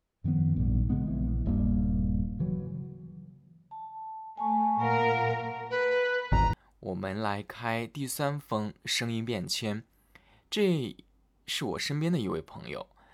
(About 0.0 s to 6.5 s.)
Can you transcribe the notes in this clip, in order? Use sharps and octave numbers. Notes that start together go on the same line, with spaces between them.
F#2 D#3 F3 B3
A#1 G#2 G3
C#3 E3 G#3 B3
A#1 E3
D#1 G2 G3 A#3
C#3 E3 F#3
A5
A3 G#5 A5 C#6
A#2 A#4 F5 F#5 A#5
B4
G#1 E2 A#5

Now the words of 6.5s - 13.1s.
我们来开第三封声音便签，这是我身边的一位朋友，